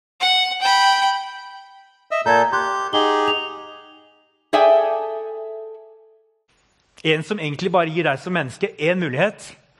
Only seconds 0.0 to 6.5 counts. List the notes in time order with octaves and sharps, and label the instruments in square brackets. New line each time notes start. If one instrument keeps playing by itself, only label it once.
[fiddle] F#5
G5 B5
[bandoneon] D#5 E5 E6
[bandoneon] A#2 A4 G6 [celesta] A#5 G#6
[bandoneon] G4 G6 [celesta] C6 F#6
[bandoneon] D#4 G4 G#4 [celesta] F#5 G7
[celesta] F7
[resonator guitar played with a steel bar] G#4 A4 D5 E5 G5 G#5